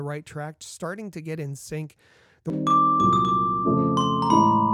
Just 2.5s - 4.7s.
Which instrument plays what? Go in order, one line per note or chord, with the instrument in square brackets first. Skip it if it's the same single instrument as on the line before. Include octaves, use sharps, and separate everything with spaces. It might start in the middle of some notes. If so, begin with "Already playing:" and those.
Already playing: [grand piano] D#3 G3 C4
[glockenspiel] D6
[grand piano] C2 A#2 F#3 [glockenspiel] D6
[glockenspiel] D#6
D6
[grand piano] F2 C#3 F3 A3 C#4
[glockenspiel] C6
A#5
[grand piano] A2 E3 G#3 [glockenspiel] B5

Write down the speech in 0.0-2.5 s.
right track, starting to get in sync. The